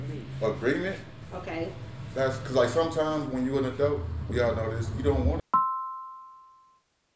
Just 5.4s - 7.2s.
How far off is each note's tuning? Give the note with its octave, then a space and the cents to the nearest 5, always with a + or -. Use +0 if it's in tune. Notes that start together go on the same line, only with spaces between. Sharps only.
C6 +0 E6 +0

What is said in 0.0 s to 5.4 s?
agreement, Okay. that's because like sometimes when you're an adult, we all know this, you don't want